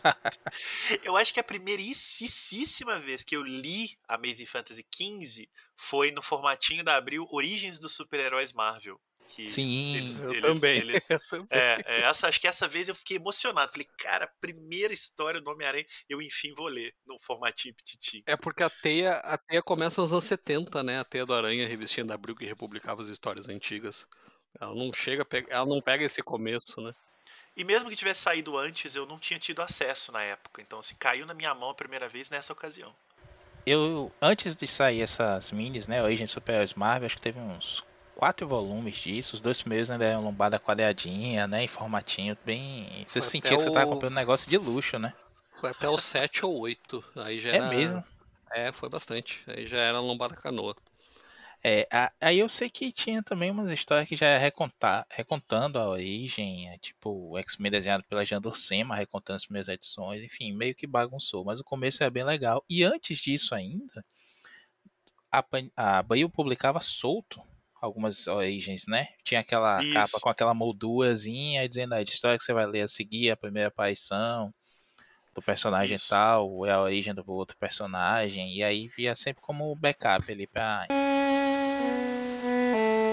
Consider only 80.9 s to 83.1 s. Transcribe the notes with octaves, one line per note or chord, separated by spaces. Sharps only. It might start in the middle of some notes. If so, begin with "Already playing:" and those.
Already playing: C#4
B3
B3
A3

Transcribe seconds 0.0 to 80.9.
Eu acho que a primeiríssima vez que eu li Amazing Fantasy XV foi no formatinho da Abril Origens dos Super-Heróis Marvel. Que Sim, eles- eu eles- também. eles- eu também. É, é, essa, acho que essa vez eu fiquei emocionado. Falei, cara, primeira história do Homem-Aranha, eu enfim vou ler no formatinho petiti. É porque a teia, a teia começa nos anos 70, né? A teia do Aranha, a revistinha da Abril que republicava as histórias antigas. Ela não chega, ela não pega esse começo, né? E mesmo que tivesse saído antes, eu não tinha tido acesso na época. Então, assim, caiu na minha mão a primeira vez nessa ocasião. eu antes de sair essas minis, né, Origem Super-Heróis Marvel, acho que teve uns quatro volumes disso. Os dois primeiros ainda eram lombada quadradinha, né, em formatinho bem... Você Foi sentia que você tava o- comprando um negócio de luxo, né? Foi até o 7 ou 8. Aí já É era. mesmo. É, foi bastante. Aí já era lombada canoa. É, a- aí eu sei que tinha também umas histórias que já é recontar, recontando a origem, é, tipo o X-Men desenhado pela Jean Dorsema, recontando as primeiras edições, enfim, meio que bagunçou, mas o começo é bem legal. E antes disso ainda, a, a Bahia publicava solto algumas origens, né? Tinha aquela Isso. capa com aquela moldurazinha dizendo a história que você vai ler a seguir, a primeira aparição do personagem Isso. tal, é a origem do outro personagem, e aí via sempre como backup ali pra